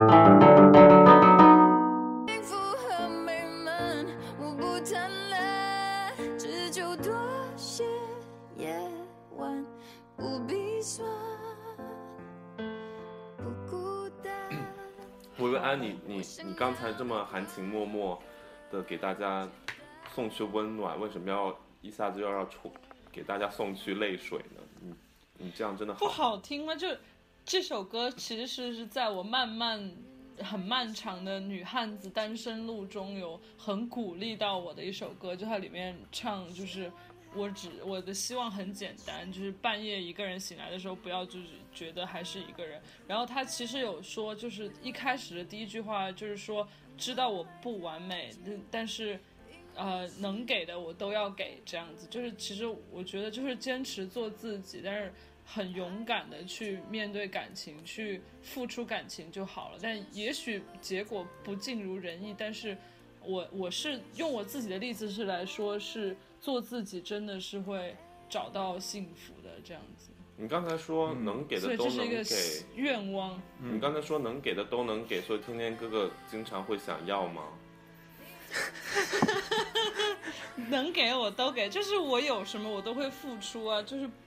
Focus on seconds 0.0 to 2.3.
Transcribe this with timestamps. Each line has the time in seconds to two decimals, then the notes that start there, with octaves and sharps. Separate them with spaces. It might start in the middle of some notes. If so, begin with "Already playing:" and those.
Already playing: A2
0.09 E3 A3
0.25 G2
0.41 D3 F#3
0.57 G2
0.74 D3 F#3
0.90 F#3
1.06 B3 D#4
1.22 F#3
1.39 B3 D#4